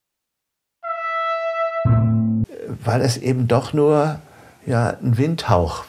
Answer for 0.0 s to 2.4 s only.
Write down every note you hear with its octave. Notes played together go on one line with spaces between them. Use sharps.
E5
A2 C4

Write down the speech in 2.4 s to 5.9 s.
weil es eben doch nur ja, ein Windhauch